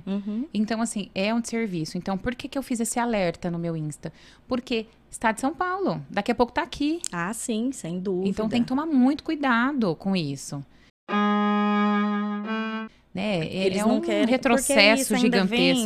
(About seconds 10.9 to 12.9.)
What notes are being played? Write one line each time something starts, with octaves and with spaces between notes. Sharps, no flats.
G#3
A3